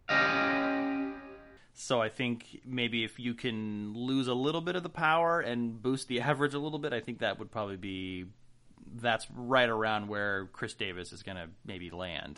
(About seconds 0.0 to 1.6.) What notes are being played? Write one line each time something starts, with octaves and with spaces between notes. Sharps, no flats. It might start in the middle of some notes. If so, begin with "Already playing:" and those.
C#4 G4 D#5 F5